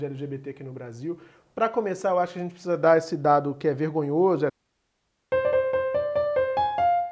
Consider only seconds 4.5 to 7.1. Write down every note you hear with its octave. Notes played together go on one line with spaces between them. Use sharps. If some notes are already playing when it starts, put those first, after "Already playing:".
C5
D5
C5
C5
D5
D5
C5
G#5
F5